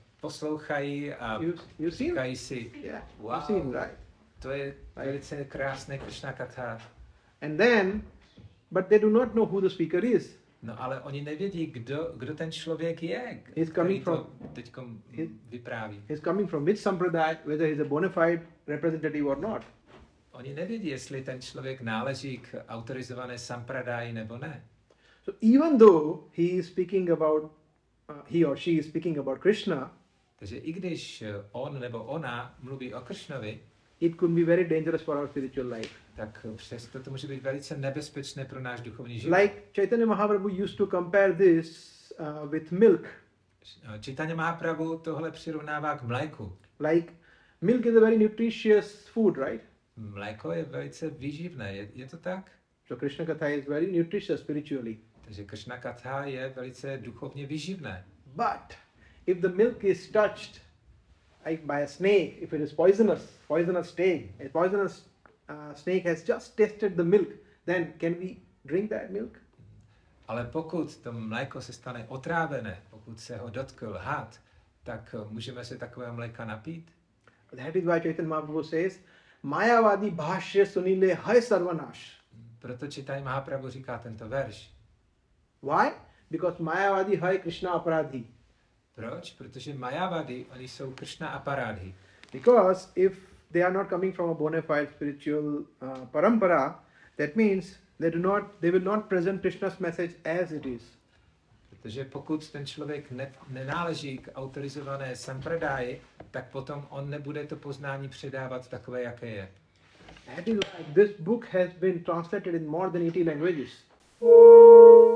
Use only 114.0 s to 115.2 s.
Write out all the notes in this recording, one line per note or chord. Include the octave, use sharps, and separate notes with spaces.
A3 A#4